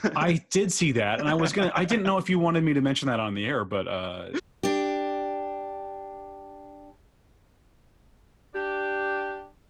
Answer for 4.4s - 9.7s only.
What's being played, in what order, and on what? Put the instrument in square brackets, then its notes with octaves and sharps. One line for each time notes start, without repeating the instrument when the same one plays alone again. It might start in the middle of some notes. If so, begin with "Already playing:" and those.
[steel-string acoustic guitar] D4 G4
[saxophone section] D4 G4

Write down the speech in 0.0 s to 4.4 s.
I did see that, and I was gonna. I didn't know if you wanted me to mention that on the air, but uh,